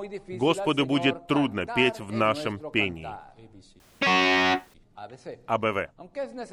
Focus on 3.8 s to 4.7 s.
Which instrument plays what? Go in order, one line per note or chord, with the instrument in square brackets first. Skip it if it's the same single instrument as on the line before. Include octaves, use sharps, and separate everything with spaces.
[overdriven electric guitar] C#4 F#4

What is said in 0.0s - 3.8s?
Господу будет трудно петь в нашем пении.